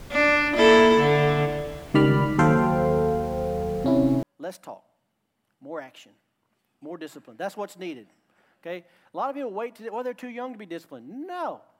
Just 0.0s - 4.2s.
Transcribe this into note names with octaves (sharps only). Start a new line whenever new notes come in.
D4
A#3 E4 A4
D3
C#2 D#3 G3 D5 B5 F6
D#2 F#3 A4 C5 F5 G5
C3 C#4 E4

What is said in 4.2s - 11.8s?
less talk, more action, more discipline. That's what's needed. Okay? A lot of people wait till well, they're too young to be disciplined. No,